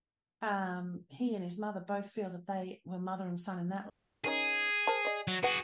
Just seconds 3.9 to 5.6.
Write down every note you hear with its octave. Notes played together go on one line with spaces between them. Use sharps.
D#3 C#4 D#4 G#4
A#4 C5 A5
D5 D#5
F#3
F#4 G#4 B4 F#5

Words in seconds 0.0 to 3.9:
um, he and his mother both feel that they were mother and son in that